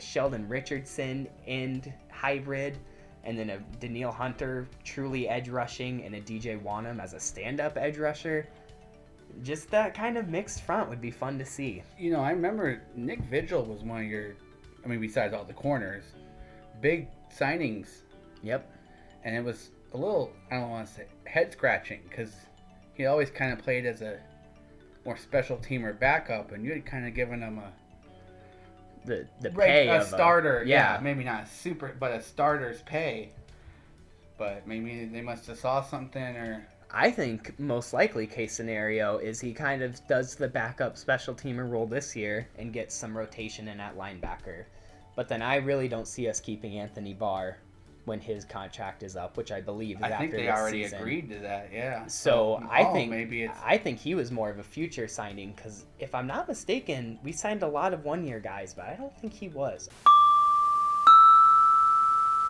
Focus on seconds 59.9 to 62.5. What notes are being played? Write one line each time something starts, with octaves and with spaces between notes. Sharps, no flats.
D6
E6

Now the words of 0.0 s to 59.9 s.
Sheldon Richardson end hybrid, and then a Danielle Hunter truly edge rushing, and a DJ Wonnum as a stand up edge rusher. Just that kind of mixed front would be fun to see. You know, I remember Nick Vigil was one of your, I mean, besides all the corners, big signings. Yep. And it was a little, I don't want to say head scratching because he always kind of played as a more special team or backup, and you had kind of given him a The the pay a starter. yeah. yeah, maybe not a super, but a starter's pay. But maybe they must have saw something, or I think most likely case scenario is he kind of does the backup special teamer role this year and gets some rotation in at linebacker. But then I really don't see us keeping Anthony Barr when his contract is up, which I believe is I after think they already season. agreed to that. Yeah. So Oh, I oh, think maybe it's I think he was more of a future signing because if I'm not mistaken, we signed a lot of one year guys, but I don't think he was.